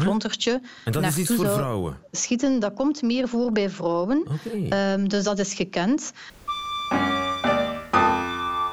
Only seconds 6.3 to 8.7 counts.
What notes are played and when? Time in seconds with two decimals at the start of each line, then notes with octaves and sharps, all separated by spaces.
6.48 D6
6.91 F#2 C#4
7.44 D#2 D5
7.93 F2 A5 D6 D#6